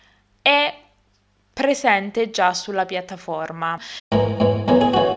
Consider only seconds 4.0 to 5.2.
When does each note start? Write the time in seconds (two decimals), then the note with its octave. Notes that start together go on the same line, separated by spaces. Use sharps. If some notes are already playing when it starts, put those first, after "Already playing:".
4.12 G#2 E3 A#4
4.40 G#2 E3
4.68 E2 C#3 E3 A#4
4.81 G#4
4.94 C#3 E3 F#4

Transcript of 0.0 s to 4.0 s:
è presente già sulla piattaforma.